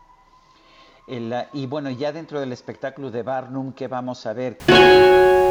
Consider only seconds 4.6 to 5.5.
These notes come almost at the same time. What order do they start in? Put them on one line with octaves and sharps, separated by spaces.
F#4 C#5 G#5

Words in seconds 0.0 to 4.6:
El, ah, y bueno, ya dentro del espectáculo de Barnum, ¿qué vamos a ver?